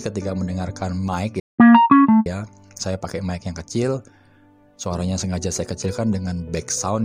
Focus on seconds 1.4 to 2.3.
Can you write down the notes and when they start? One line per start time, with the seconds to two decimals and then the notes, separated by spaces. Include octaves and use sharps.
1.60 A#3
1.75 A#5
1.91 C#4
2.08 A3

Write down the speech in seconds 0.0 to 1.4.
ketika mendengarkan mic